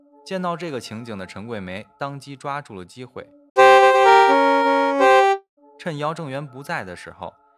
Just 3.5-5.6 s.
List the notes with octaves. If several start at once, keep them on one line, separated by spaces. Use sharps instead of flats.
G4 C5
C5
G4
A#4
C#4
C#4
G4 C5